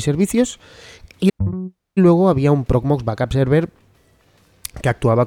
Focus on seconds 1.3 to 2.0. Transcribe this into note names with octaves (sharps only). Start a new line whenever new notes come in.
G2
F3
F#3